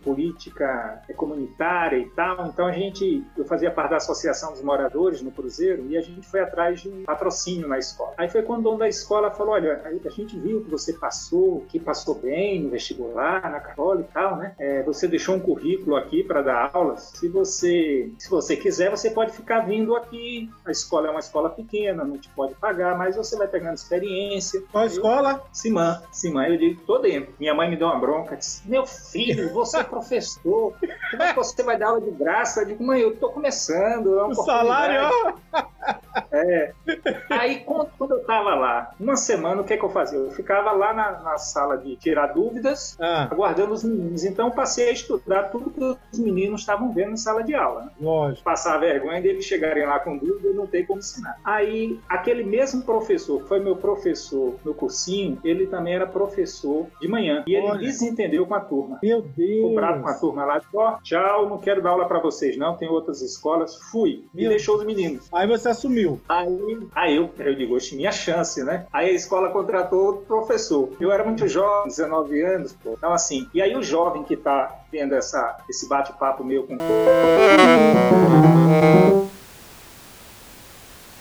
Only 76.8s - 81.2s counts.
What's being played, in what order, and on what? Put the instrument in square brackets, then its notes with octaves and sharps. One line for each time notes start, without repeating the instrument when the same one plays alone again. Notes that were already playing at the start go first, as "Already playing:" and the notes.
Already playing: [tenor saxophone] E3
[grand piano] A4
C5
B4
[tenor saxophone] A3 [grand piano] G4
[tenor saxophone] G3 [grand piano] D#4
[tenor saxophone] F#3
[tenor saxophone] E3 [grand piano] B3
[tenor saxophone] D#3 [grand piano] A3
[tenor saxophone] B2 [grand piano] F#3
[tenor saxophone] A2 [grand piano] F#3
[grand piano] E3
[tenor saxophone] C3 [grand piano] D#3
[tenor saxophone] B2 [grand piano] E3
[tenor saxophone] C3
D#3
[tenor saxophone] D#3 [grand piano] E3
[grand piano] F#3
G3